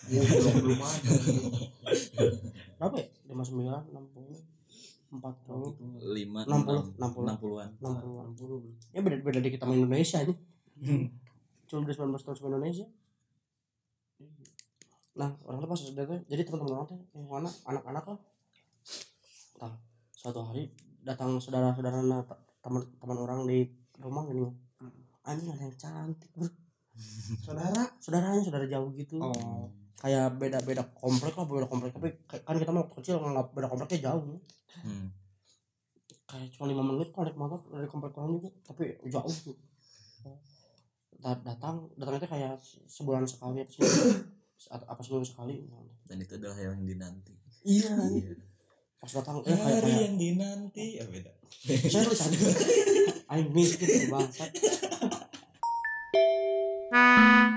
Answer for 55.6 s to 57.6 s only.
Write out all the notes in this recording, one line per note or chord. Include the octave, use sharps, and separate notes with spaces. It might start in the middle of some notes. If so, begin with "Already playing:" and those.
A#5
A6
G4 E5
B3
A3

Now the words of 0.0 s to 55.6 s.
ya belum belum ada berapa ya? lima sembilan enam puluh empat puluh. Lima 60, enam 60. enam puluhan enam puluh. enam puluh ya beda beda dikit sama Indonesia nih cuma udah sembilan belas tahun sama Indonesia. Nah orang tuh pas SD tuh jadi teman-teman orang tuh yang mana? Anak-anak lah. Nah suatu hari datang saudara-saudara na- teman teman orang di rumah gini. Anjing ada yang cantik bro. Saudara? Saudaranya saudara jauh gitu. Oh. Kayak beda beda komplek lah beda komplek. Tapi kan kita mah waktu kecil nggak beda kompleknya jauh hmm. kayak cuma lima menit kalau naik motor dari komplek orang juga. Tapi jauh tuh Da- datang datangnya tuh kayak sebulan sekali apa seminggu. Atau apa seminggu sekali. Dan itu adalah yang dinanti. Iya iya pas datang eh kayak kayak yang dinanti. Ya beda. Saya tuh sadar I miss it bangsat.